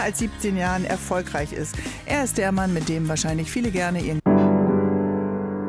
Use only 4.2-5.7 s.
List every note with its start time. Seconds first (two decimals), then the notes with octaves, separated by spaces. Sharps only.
4.26 G2 D3 F#3 G3 B3 E4
4.61 G#3
4.66 G2 G3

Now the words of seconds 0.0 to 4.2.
als 17 Jahren erfolgreich ist. Er ist der Mann, mit dem wahrscheinlich viele gerne ihren